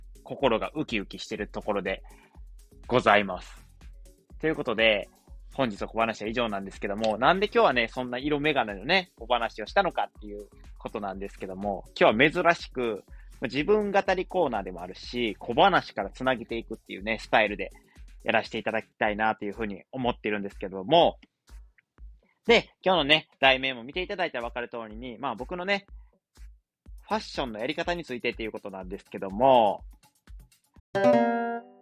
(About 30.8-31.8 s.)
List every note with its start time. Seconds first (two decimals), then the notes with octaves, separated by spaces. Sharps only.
30.95 G3
31.04 B3
31.13 A#3